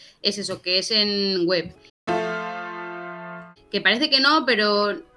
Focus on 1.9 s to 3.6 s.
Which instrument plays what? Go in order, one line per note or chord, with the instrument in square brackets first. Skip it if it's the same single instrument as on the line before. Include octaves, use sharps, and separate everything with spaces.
[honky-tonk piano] F3 A3 F4 A4